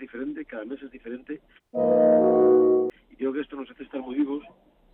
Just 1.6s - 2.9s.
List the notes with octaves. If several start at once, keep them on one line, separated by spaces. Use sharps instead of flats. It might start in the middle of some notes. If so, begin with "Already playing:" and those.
G#2 F3 A#3 B4 D#5
D#4 F#4